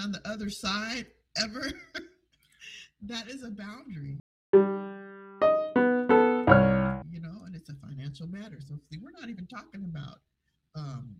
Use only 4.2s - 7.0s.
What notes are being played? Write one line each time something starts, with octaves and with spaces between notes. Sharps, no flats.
G3
D#5
B3
B3 A4
C2 C#5 F6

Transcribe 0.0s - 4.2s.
on the other side ever, that is a boundary,